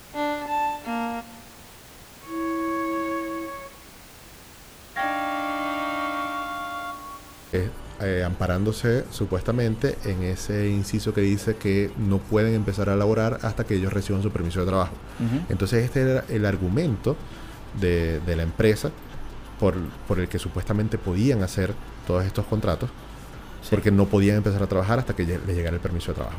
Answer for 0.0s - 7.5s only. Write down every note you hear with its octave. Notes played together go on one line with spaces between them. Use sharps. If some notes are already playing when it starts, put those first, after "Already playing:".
D4
A5
A#3
E4 C#5
D4 D#4 F5 G5 C#6 G#6 A#6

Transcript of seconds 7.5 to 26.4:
Eh, eh, amparándose supuestamente en ese inciso que dice que no pueden empezar a laborar hasta que ellos reciban su permiso de trabajo. Entonces este era el argumento de, la empresa por, por, el que supuestamente podían hacer todos estos contratos, porque no podían empezar a trabajar hasta que les llegara el permiso de trabajo.